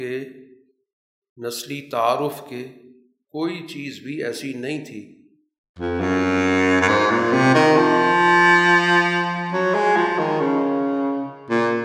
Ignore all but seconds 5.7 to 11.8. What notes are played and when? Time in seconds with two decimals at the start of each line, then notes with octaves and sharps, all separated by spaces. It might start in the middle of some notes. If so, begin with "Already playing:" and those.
5.79 F2
6.01 F#2
6.81 F#2
6.88 G#2
7.11 A#2
7.32 C3
7.55 D#3
7.77 F3
9.53 F#3
9.74 G#3
9.97 F3
10.19 D#3
10.40 C#3
11.50 A#2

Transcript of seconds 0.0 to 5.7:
کے، نسلی تعارف کے، کوئی چیز بھی ایسی نہیں تھی